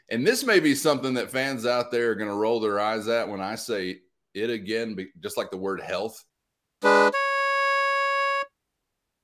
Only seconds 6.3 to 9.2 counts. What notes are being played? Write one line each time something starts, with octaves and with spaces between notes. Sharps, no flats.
G#3 D4 B4
C#5